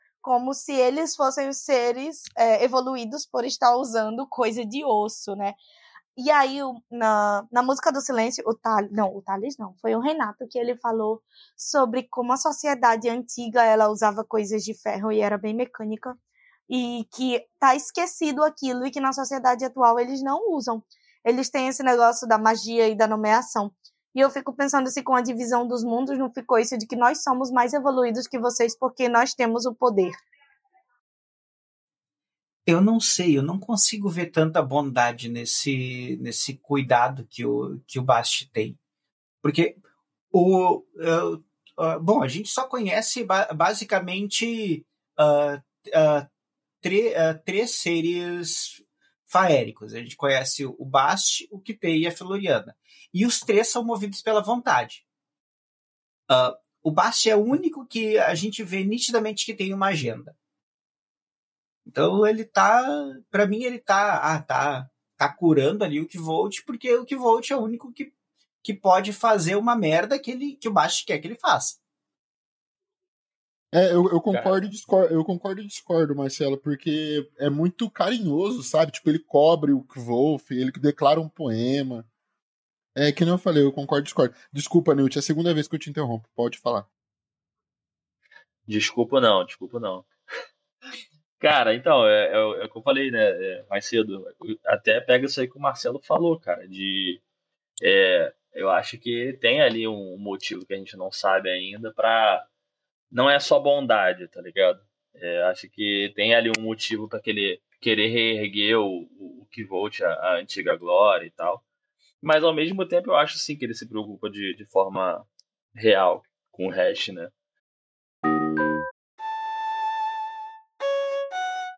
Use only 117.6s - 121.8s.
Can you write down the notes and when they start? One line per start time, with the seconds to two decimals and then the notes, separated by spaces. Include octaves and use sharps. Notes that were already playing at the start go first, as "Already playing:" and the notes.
118.24 D#2 F#5 D#6 A#6
118.39 D#2
118.57 C5 B5 G6
119.20 A5
120.80 C#5
121.32 F#5